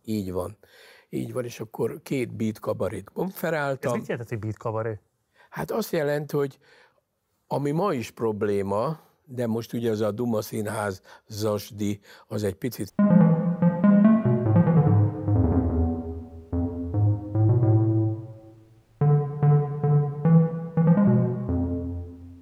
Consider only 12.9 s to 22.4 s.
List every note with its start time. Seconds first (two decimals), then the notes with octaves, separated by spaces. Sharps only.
12.99 G#3
13.10 F3
13.21 E3
13.62 F3
13.84 G#3
14.04 A3
14.25 B2
14.45 A2
14.56 F3
14.67 E3
14.77 D3
14.87 G#2
15.27 G#2
15.35 F2
15.44 E2
15.52 F2
15.69 E2
16.53 F2
16.94 G#2
17.35 A2
17.49 B2
17.63 A2
19.01 D3
19.42 D3
19.83 D3
20.25 E3
20.77 E3
20.87 F3
20.97 G#3
21.07 B2
21.48 F2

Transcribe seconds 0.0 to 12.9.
Így van. Így van, és akkor két beat kabarét konferáltam. Ez mit jelent, hogy beat kabaré? Hát azt jelenti, hogy ami ma is probléma, de most ugye az a Duma Színház Zasdi az egy picit